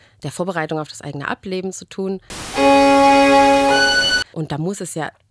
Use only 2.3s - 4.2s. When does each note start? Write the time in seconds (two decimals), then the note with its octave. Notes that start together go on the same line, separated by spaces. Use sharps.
2.55 C#4 G#4
3.70 F#6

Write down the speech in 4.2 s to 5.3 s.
Und da muss es ja